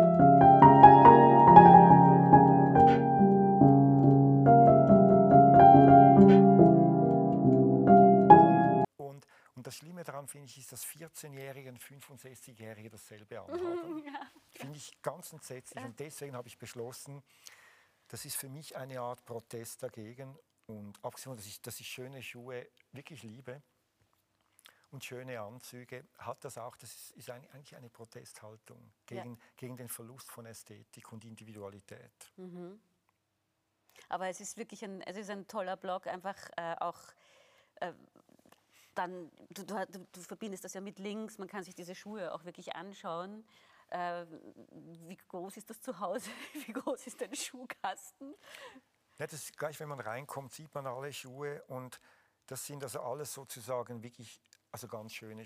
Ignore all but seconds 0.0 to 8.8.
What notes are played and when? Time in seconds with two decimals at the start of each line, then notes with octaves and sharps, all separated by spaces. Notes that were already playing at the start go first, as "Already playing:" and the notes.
Already playing: F3 E5 F5
0.19 C#3 F5
0.41 G5
0.62 C#3 A#5
0.83 G#5
1.05 A#3 A#5
1.48 F3 A#5
1.56 G#5
1.65 G5
1.74 G#5
1.90 C#3 G#5
2.33 C#3 G#5
2.75 A#3 G5
3.19 G3
3.61 C#3
4.04 C#3
4.46 A#3 F5
4.67 E5
4.89 G3 E5
5.10 E5
5.31 C#3 F5
5.54 F5
5.59 G5
5.74 C#3
5.88 F5
6.17 G3
6.59 E3
7.02 A#3
7.44 C3
7.87 G3 F5
8.30 E3 G#5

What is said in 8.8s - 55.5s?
und, und das Schlimme daran finde ich, ist, dass 14-Jährige und 65-Jährige dasselbe anhaben. Ja. Finde ich ganz entsetzlich. Ja. Und deswegen habe ich beschlossen, das ist für mich eine Art Protest dagegen. Und abgesehen davon, dass ich, dass ich schöne Schuhe wirklich liebe und schöne Anzüge, hat das auch, das ist, eigentlich eine Protesthaltung gegen, ja. gegen den Verlust von Ästhetik und Individualität. Mhm. Aber es ist wirklich ein, es ist ein toller Blog, einfach äh, auch äh, dann, du, du, du, verbindest das ja mit Links, man kann sich diese Schuhe auch wirklich anschauen. Äh, wie groß ist das zu Hause? Wie groß ist dein Schuhkasten? Ja, das gleich, wenn man reinkommt, sieht man alle Schuhe und das sind also alles sozusagen wirklich also ganz schöne